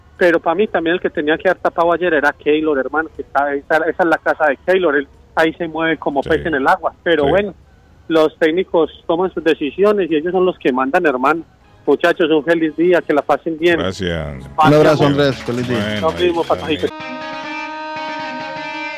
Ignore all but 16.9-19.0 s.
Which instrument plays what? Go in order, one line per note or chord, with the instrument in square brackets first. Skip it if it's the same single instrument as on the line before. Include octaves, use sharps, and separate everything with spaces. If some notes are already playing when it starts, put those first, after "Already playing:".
Already playing: [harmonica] D#4
[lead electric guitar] C4
C#4
C#4
[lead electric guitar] D4 [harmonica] D#4
[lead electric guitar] C#4
D4
C#4
C4
C#4
D4
[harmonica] D#4